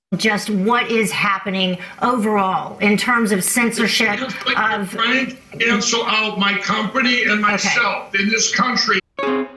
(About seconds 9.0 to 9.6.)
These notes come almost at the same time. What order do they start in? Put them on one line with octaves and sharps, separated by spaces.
C#5 G#4 C4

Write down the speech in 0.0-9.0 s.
Just what is happening overall in terms of censorship of trying to cancel out my company and myself in this country.